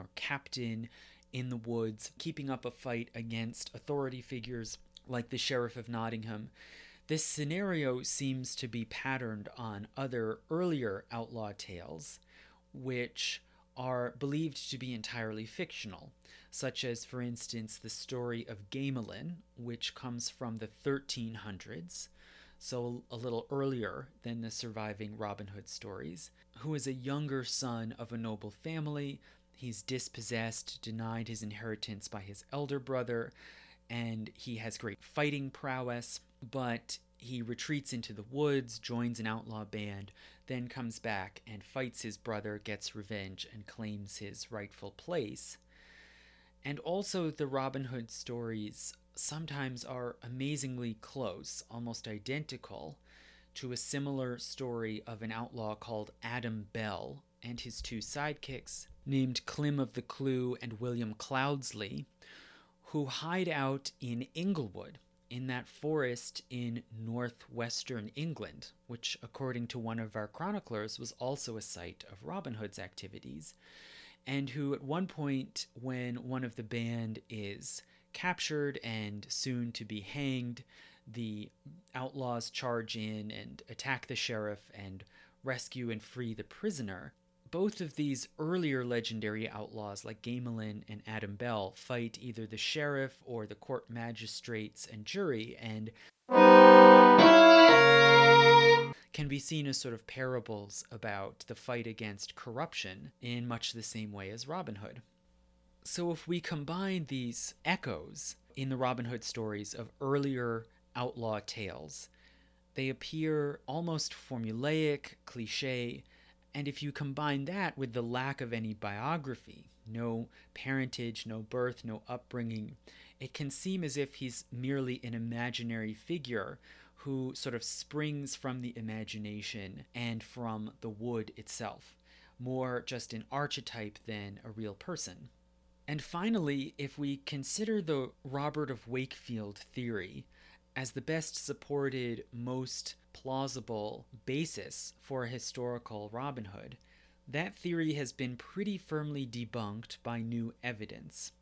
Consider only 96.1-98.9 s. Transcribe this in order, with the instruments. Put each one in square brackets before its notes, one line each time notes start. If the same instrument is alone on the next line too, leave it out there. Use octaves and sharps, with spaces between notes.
[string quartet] G3 D#4 G4 [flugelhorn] B3 [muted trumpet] C5
[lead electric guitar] E4 [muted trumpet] C#5 [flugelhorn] F5
[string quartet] C#3 A#3 [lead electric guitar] A#4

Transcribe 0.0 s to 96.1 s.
or captain in the woods, keeping up a fight against authority figures like the Sheriff of Nottingham this scenario seems to be patterned on other earlier outlaw tales, which are believed to be entirely fictional, such as, for instance, the story of Gamelyn, which comes from the 1300s, so a little earlier than the surviving Robin Hood stories, who is a younger son of a noble family. He's dispossessed, denied his inheritance by his elder brother, and he has great fighting prowess but he retreats into the woods, joins an outlaw band, then comes back and fights his brother, gets revenge, and claims his rightful place. And also, the Robin Hood stories sometimes are amazingly close, almost identical, to a similar story of an outlaw called Adam Bell and his two sidekicks, named Clym of the Clue and William Cloudsley, who hide out in Inglewood in that forest in northwestern England, which, according to one of our chroniclers, was also a site of Robin Hood's activities, and who, at one point, when one of the band is captured and soon to be hanged, the outlaws charge in and attack the sheriff and rescue and free the prisoner both of these earlier legendary outlaws, like Gamelyn and Adam Bell, fight either the sheriff or the court magistrates and jury, and